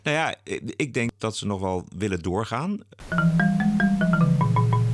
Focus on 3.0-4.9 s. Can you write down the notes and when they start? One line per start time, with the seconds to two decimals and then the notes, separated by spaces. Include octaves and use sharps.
3.12 F3
3.18 E3
3.40 G3
3.60 G#3
3.80 G3
4.01 F3
4.13 E3
4.21 C#3
4.41 A#2
4.57 A#2
4.72 A#2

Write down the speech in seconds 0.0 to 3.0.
Nou ja, ik denk dat ze nog wel willen doorgaan